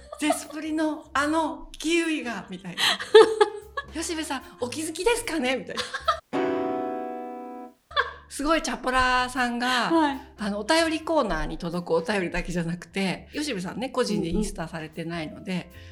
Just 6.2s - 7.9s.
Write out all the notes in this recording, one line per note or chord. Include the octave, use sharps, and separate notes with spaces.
B3 C#4 D#4 E4 F#4 G4